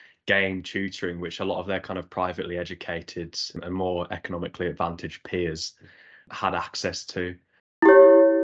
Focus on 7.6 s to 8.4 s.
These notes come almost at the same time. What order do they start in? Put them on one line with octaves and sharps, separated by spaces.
E4 G4 C#5